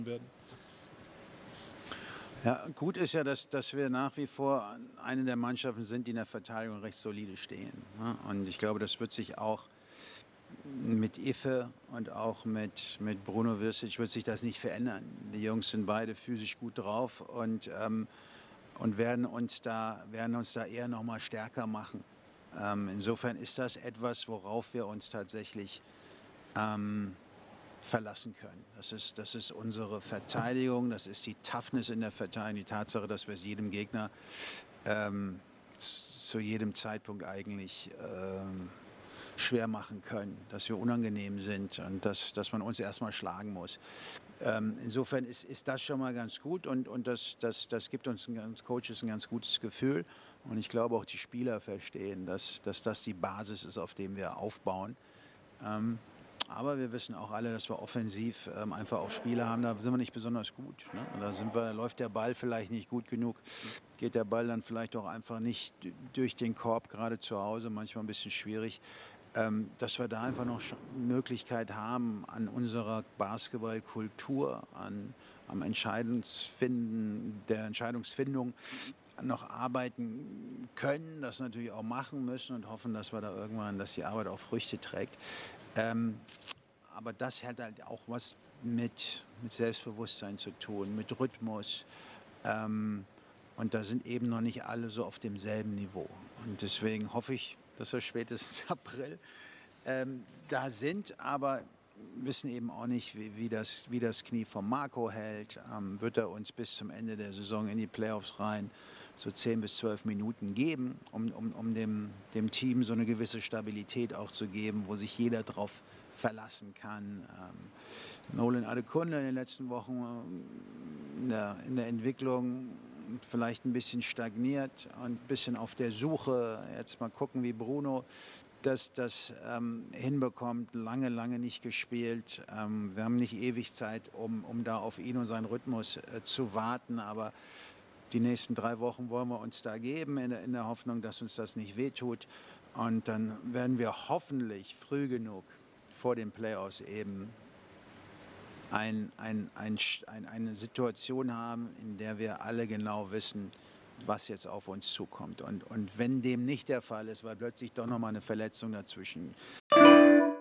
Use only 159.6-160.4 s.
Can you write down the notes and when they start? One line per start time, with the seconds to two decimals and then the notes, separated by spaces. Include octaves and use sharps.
159.72 D5
159.76 E4
159.81 D4
159.85 B4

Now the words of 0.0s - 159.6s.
werden. Ja, gut ist ja, dass, dass wir nach wie vor eine der Mannschaften sind, die in der Verteidigung recht solide stehen. Ne? Und ich glaube, das wird sich auch mit Ife und auch mit, mit Bruno Virsic wird sich das nicht verändern. Die Jungs sind beide physisch gut drauf und ähm, und werden uns da, werden uns da eher noch mal stärker machen. Ähm, insofern ist das etwas, worauf wir uns tatsächlich ähm, verlassen können. Das ist, das ist unsere Verteidigung, das ist die Toughness in der Verteidigung, die Tatsache, dass wir es jedem Gegner ähm, zu jedem Zeitpunkt eigentlich ähm, schwer machen können, dass wir unangenehm sind und dass, dass man uns erstmal schlagen muss. Ähm, insofern ist, ist das schon mal ganz gut und, und das, das, das gibt uns als Coaches ein ganz gutes Gefühl. Und ich glaube auch die Spieler verstehen, dass, dass das die Basis ist, auf dem wir aufbauen. Ähm, aber wir wissen auch alle, dass wir offensiv ähm, einfach auch Spieler haben, da sind wir nicht besonders gut. Ne? Da sind wir, läuft der Ball vielleicht nicht gut genug, geht der Ball dann vielleicht auch einfach nicht durch den Korb, gerade zu Hause, manchmal ein bisschen schwierig. Ähm, dass wir da einfach noch Möglichkeit haben, an unserer Basketballkultur, an, am Entscheidungsfinden, der Entscheidungsfindung noch arbeiten können, das natürlich auch machen müssen und hoffen, dass wir da irgendwann, dass die Arbeit auch Früchte trägt. Ähm, aber das hat halt auch was mit, mit Selbstbewusstsein zu tun, mit Rhythmus. Ähm, und da sind eben noch nicht alle so auf demselben Niveau. Und deswegen hoffe ich, dass wir spätestens April ähm, da sind, aber wissen eben auch nicht, wie, wie, das, wie das Knie von Marco hält. Ähm, wird er uns bis zum Ende der Saison in die Playoffs rein so 10 bis 12 Minuten geben, um, um, um dem, dem Team so eine gewisse Stabilität auch zu geben, wo sich jeder drauf verlassen kann. Ähm, Nolan Adekunde in den letzten Wochen ähm, in der, in der Entwicklung vielleicht ein bisschen stagniert und ein bisschen auf der Suche. Jetzt mal gucken, wie Bruno das, das ähm, hinbekommt. Lange, lange nicht gespielt. Ähm, wir haben nicht ewig Zeit, um, um da auf ihn und seinen Rhythmus äh, zu warten. Aber die nächsten drei Wochen wollen wir uns da geben, in in der Hoffnung, dass uns das nicht wehtut. Und dann werden wir hoffentlich früh genug vor den Playoffs eben ein, ein, ein, eine Situation haben, in der wir alle genau wissen, was jetzt auf uns zukommt. Und, und wenn dem nicht der Fall ist, weil plötzlich doch nochmal eine Verletzung dazwischen